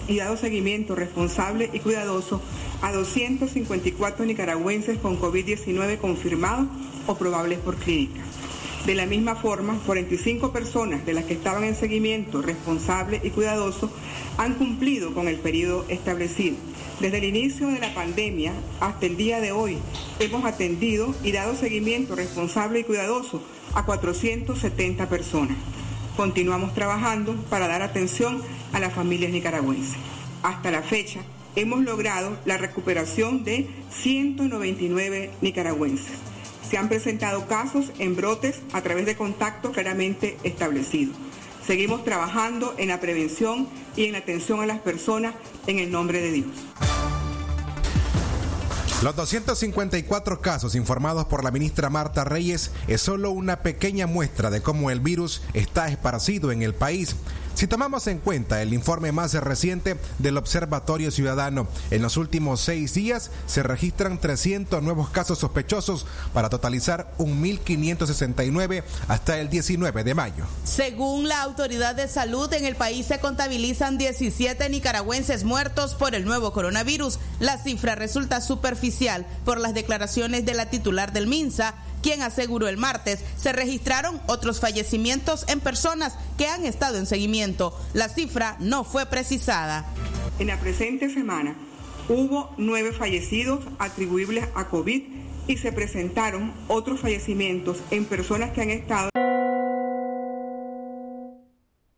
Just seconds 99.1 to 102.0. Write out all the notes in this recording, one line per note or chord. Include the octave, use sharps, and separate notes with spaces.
B3 B4 C5 F#5 B6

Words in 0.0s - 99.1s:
y dado seguimiento responsable y cuidadoso a 254 nicaragüenses con COVID-19 confirmados o probables por clínica. De la misma forma, 45 personas de las que estaban en seguimiento responsable y cuidadoso han cumplido con el periodo establecido. Desde el inicio de la pandemia hasta el día de hoy, hemos atendido y dado seguimiento responsable y cuidadoso a 470 personas. Continuamos trabajando para dar atención a las familias nicaragüenses. Hasta la fecha, hemos logrado la recuperación de 199 nicaragüenses. Se han presentado casos en brotes a través de contactos claramente establecidos. Seguimos trabajando en la prevención y en la atención a las personas en el nombre de Dios. Los 254 casos informados por la ministra Marta Reyes es solo una pequeña muestra de cómo el virus está esparcido en el país. Si tomamos en cuenta el informe más reciente del Observatorio Ciudadano, en los últimos seis días se registran 300 nuevos casos sospechosos para totalizar 1.569 hasta el 19 de mayo. Según la autoridad de salud, en el país se contabilizan 17 nicaragüenses muertos por el nuevo coronavirus. La cifra resulta superficial por las declaraciones de la titular del MINSA, quien aseguró el martes se registraron otros fallecimientos en personas que han estado en seguimiento. La cifra no fue precisada. En la presente semana hubo nueve fallecidos atribuibles a COVID y se presentaron otros fallecimientos en personas que han estado